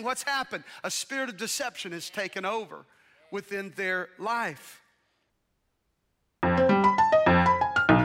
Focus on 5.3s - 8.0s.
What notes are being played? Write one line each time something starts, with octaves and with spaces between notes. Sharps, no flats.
F2
C4
G3
B5
A5
D#5
F2
B5
G#5
F6
B1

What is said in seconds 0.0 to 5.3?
What's happened? A spirit of deception has taken over within their life.